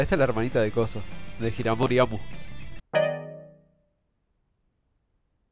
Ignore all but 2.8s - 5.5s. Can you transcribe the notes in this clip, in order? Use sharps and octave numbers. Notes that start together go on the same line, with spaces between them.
D#3 F#3 B3 G#4 D5 D#5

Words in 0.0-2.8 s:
Esta es la hermanita de Coso, de Hiramori Amu.